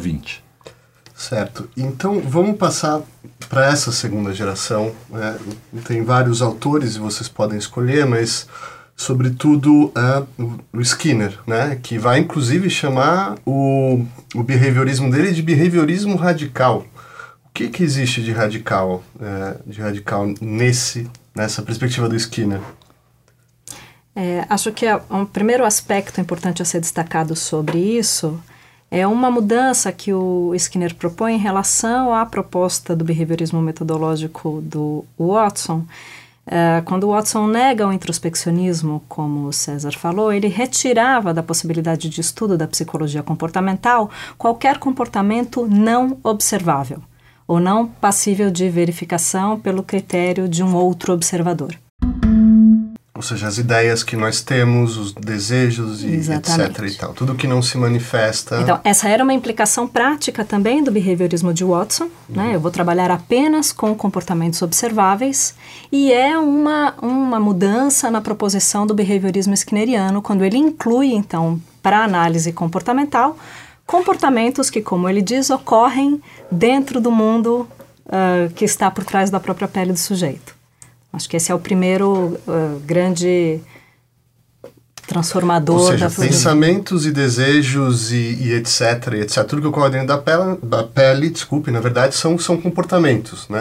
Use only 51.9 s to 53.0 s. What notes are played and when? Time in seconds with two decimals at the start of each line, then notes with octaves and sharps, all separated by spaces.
52.02 B3
52.23 A3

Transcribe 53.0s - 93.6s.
Ou seja, as ideias que nós temos, os desejos e Exatamente. etc e tal. Tudo que não se manifesta. Então, essa era uma implicação prática também do behaviorismo de Watson. Uhum. Né? Eu vou trabalhar apenas com comportamentos observáveis e é uma, uma mudança na proposição do behaviorismo skinneriano, quando ele inclui, então, para análise comportamental, comportamentos que, como ele diz, ocorrem dentro do mundo uh, que está por trás da própria pele do sujeito. Acho que esse é o primeiro uh, grande transformador Ou seja, da pensamentos e desejos e, e, etc, e etc. Tudo que ocorre dentro da pele, da pele, desculpe, na verdade são, são comportamentos, né?